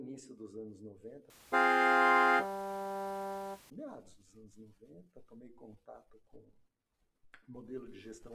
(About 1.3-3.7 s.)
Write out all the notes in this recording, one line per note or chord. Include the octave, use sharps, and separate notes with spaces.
C4 F4 G#4 C5 F5
G3